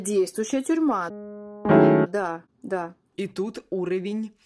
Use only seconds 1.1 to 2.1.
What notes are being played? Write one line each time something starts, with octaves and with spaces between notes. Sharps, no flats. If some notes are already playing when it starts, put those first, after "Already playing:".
Already playing: G#3
G#3
D#3 F#3 A3 C#4 E4 G#4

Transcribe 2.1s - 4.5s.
да, да. И тут уровень